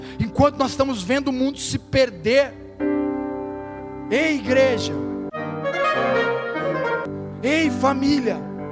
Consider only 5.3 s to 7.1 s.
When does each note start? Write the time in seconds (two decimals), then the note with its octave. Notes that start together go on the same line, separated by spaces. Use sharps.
5.33 G2 D#3 A#3 D#5
5.64 C#5
5.73 F5
5.79 C#5
5.84 D#5
5.94 C3 G3 A#3 C#5
6.04 C5
6.14 A#4
6.54 F2 D#3 A#3 D#4
6.65 C#5
6.74 C5
6.84 A#4